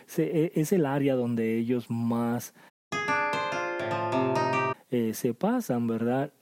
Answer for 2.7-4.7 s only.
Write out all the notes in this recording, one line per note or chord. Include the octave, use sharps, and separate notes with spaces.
G#4
D4
C5
F4
A2
F3
C3
D#4
G4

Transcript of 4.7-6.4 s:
eh, se pasan, ¿verdad?